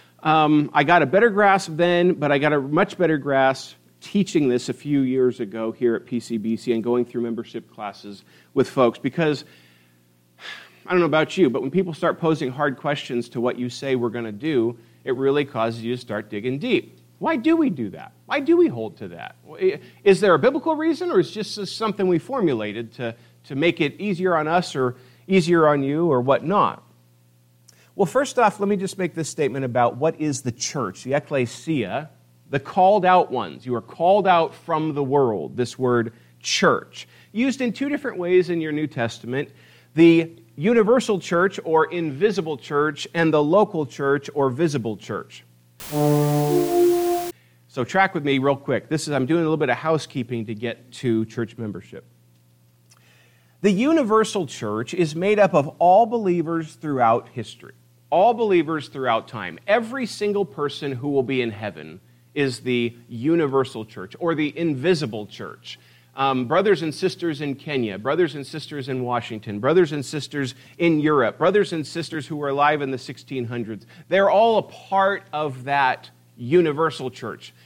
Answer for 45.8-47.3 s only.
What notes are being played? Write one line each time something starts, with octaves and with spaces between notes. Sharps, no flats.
D3
F4